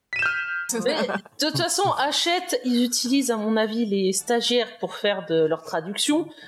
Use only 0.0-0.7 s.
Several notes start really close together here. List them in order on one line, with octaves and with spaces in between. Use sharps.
B6 D#7 E7 G6 F6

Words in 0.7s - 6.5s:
Mais de toute façon, Hachette, ils utilisent à mon avis les stagiaires pour faire de leur traduction,